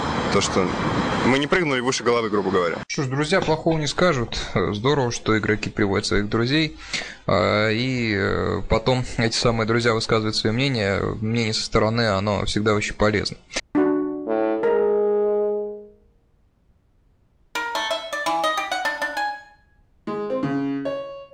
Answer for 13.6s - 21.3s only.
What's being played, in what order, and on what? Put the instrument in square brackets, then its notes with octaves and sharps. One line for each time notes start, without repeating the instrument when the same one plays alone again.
[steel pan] D4 F#4
[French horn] A2
[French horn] G#3 [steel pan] A#4 A#5
[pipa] A#4
A3
E5
D5
E3
D#5
G4
F#5
D4
D4
G#5
[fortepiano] G#3
C4
C#3
C#5